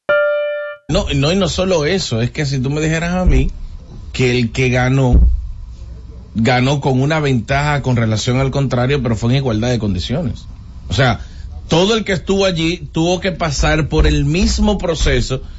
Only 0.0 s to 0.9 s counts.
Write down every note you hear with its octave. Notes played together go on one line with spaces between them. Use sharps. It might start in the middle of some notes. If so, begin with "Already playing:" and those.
D5 F6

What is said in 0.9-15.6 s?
No, no, y no solo eso, es que si tú me dijeras a mí que el que ganó, ganó con una ventaja con relación al contrario, pero fue en igualdad de condiciones. O sea, todo el que estuvo allí tuvo que pasar por el mismo proceso